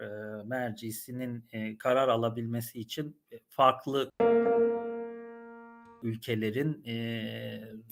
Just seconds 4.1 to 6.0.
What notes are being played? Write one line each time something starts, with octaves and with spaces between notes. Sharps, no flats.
A#3
A#3